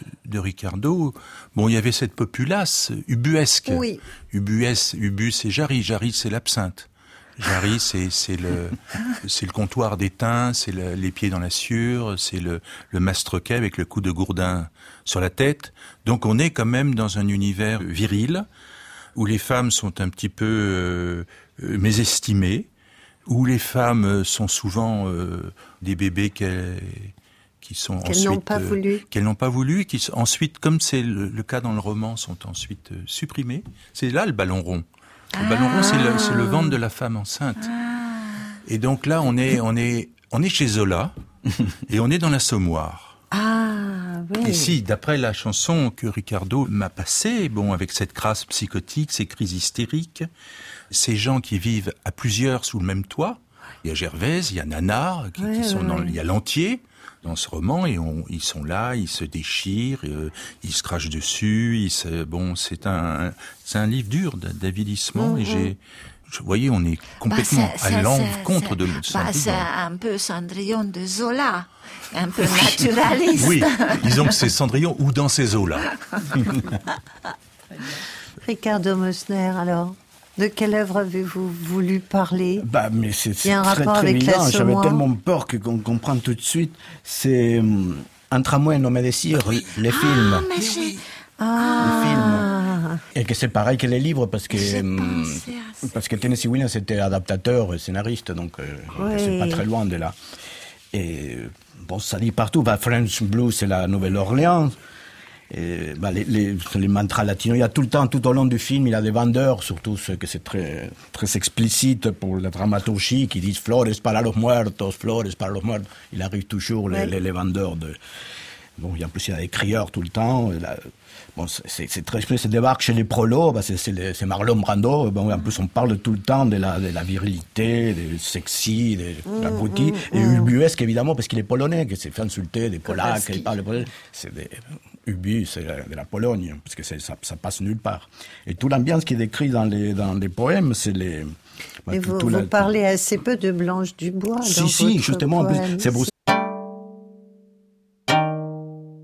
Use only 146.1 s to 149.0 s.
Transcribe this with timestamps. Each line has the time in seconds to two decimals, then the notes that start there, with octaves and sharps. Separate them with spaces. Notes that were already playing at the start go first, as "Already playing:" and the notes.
146.27 G3 A3 D5
148.08 D#3 A#4 D5 G5